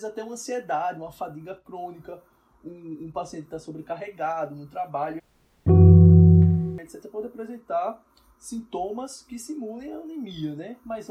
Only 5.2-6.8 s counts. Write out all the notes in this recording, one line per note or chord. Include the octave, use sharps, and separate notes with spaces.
F#2 E3 F#4